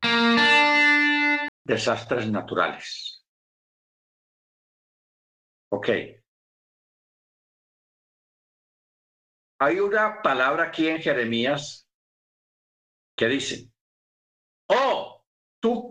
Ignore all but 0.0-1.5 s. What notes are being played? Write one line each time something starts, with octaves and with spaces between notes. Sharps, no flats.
A#3
D4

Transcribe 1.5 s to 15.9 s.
desastres naturales. Ok. Hay una palabra aquí en Jeremías que dice, oh, tú